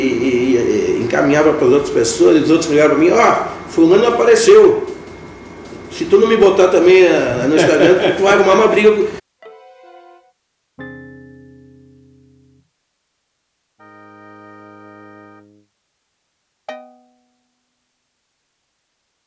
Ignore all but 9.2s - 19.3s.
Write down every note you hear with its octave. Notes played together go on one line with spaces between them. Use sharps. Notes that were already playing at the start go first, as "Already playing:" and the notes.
A4 B4 C5 E5 F#5
F4
E2 C3 C4 D4 G#4 A6
G#2 A#4 D#5 G5
B3 D#5 G5